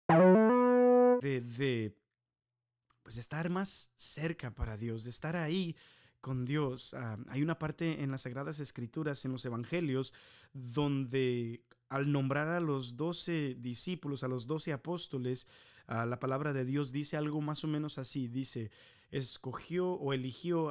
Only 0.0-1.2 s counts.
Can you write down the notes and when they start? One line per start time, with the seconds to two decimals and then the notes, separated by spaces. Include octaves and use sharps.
0.09 E3
0.20 F#3
0.35 A3
0.49 B3